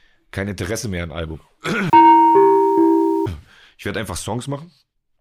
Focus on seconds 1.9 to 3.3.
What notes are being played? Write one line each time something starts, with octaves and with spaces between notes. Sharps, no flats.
E4 A#5
G4
E4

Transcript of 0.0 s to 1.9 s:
kein Interesse mehr an Album.